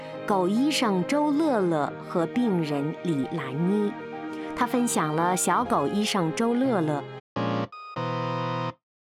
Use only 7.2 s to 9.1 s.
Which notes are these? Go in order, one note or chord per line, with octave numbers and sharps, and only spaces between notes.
A#2 F3 G#3 C#4 D4
D#6
B2 E3 C5 A#5 D#6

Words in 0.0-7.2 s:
狗医生周乐乐和病人李兰妮，他分享了小狗医生周乐乐